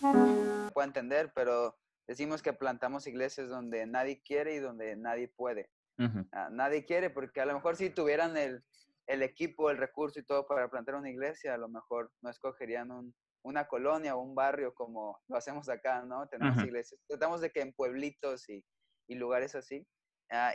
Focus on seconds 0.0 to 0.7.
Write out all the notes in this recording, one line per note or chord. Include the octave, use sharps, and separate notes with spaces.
C#4
G#3 B3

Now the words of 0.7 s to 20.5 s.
pueda entender, pero decimos que plantamos iglesias donde nadie quiere y donde nadie puede. Ah, nadie quiere porque a lo mejor si tuvieran el, el, equipo, el recurso y todo para plantar una iglesia, a lo mejor no escogerían un, una colonia o un barrio como lo hacemos acá, ¿no? Tenemos iglesias. Tratamos de que en pueblitos y, y lugares así, uh,